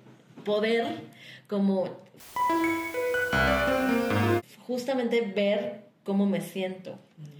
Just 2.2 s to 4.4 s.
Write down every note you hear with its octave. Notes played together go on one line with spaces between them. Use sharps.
B5
E4
C#7
B4
F#6
C2
D5
C4
A#3
G#2
F4